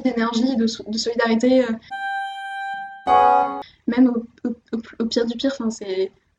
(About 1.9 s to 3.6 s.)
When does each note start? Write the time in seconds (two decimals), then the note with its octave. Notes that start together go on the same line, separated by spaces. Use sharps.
1.91 G5
3.07 B3 C#4 G#4 F#5